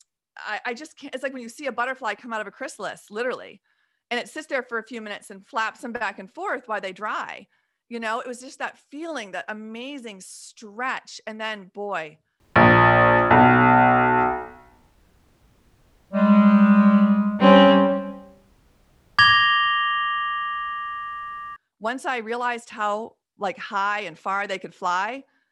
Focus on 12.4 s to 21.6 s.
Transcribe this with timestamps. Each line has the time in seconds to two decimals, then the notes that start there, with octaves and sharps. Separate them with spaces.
12.56 A#1
13.30 B1
16.14 G3 G#3
17.39 G3 C4 C#4
19.19 D6 G#6 A#6 F7 G7